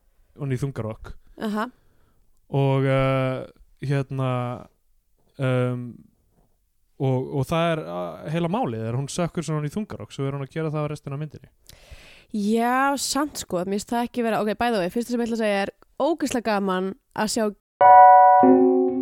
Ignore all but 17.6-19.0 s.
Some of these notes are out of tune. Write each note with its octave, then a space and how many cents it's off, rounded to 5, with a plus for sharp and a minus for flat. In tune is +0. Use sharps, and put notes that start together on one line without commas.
D5 -35 F#5 +0 B5 -25
C4 +0 F#4 +0